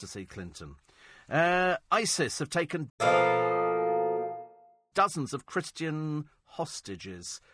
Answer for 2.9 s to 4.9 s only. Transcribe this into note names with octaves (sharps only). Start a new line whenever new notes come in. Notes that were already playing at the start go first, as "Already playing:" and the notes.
B2 F3 A#3 A4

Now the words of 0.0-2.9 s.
to see Clinton. Uh, ISIS have taken